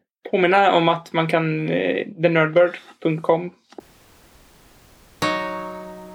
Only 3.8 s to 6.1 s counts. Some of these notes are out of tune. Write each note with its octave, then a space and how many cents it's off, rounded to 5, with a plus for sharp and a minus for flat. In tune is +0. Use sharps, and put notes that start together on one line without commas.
F#3 +0 D#4 +0 C#5 +0